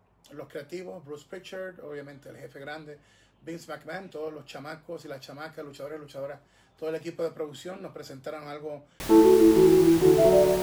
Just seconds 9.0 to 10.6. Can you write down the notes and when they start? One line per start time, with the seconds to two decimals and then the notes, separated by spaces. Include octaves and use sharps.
9.09 A3 E4
9.24 F#4
9.31 A3
9.39 E4
9.55 E3 F#4
9.70 F#4
9.78 E3
9.85 E4
10.01 D3 F#4
10.17 E5
10.25 F#3
10.32 D5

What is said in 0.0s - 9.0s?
los creativos, Bruce Pritchard, obviamente el jefe grande, Vince McMahon, todos los chamacos y las chamacas, luchadores luchadoras, todo el equipo de producción nos presentaron algo,